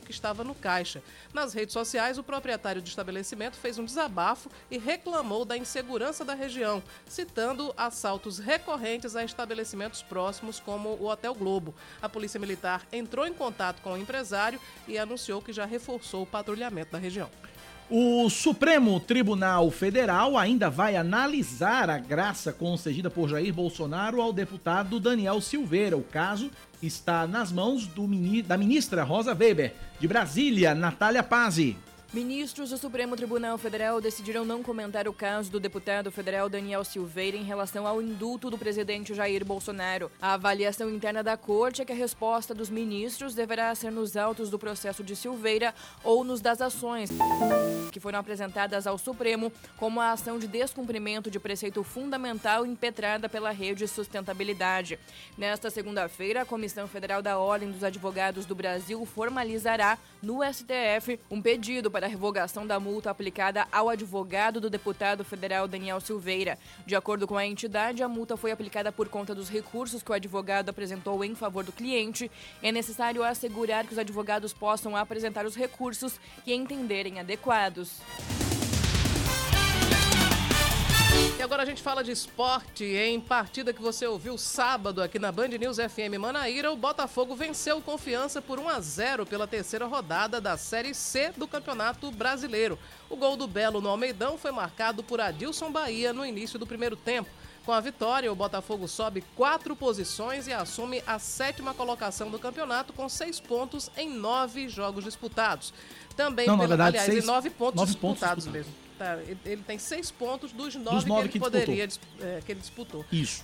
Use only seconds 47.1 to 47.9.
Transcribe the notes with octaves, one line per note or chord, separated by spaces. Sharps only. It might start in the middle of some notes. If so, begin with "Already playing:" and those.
Already playing: E2
E3 A5
A5
A3 F5
D5
E3